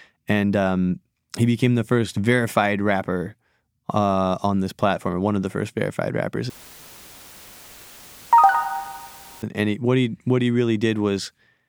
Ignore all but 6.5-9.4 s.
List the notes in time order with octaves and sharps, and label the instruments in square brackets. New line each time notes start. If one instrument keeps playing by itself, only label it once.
[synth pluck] A#5
D#6
G5
F#6
A#5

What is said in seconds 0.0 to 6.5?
And um, he became the first verified rapper uh, on this platform, one of the first verified rappers.